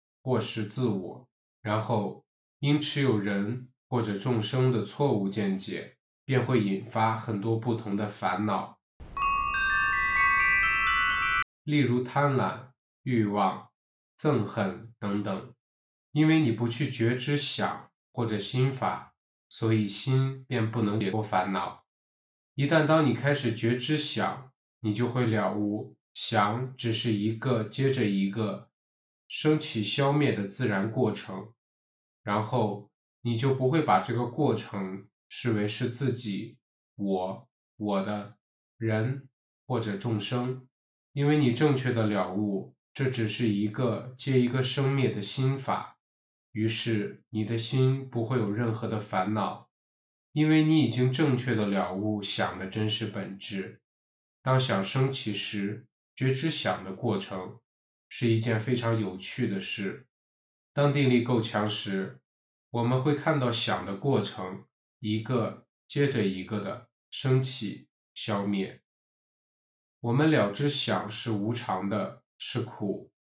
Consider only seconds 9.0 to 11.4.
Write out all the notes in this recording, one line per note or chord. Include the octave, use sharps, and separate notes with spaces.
C#6
D6
G6
A6
A6
B6
B6
C#6 C#7
D6 D7
E6 E7
F#6 F#7
E6 E7
D6 D7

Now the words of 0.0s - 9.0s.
或是自我，然后因持有人或者众生的错误见解，便会引发很多不同的烦恼，